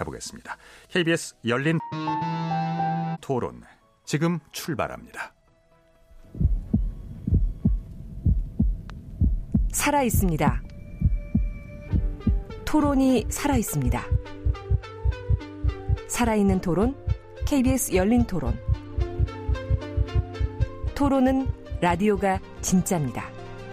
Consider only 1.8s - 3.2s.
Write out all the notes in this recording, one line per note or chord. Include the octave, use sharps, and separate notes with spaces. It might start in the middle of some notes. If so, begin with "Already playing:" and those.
Already playing: A#5
D#3
A5
E3
G5
G5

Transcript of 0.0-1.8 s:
보겠습니다. KBS 열린